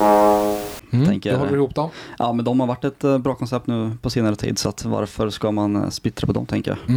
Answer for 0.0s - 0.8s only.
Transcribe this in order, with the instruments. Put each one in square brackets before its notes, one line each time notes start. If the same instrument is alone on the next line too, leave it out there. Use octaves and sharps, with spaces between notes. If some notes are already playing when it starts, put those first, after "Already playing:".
Already playing: [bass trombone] G#2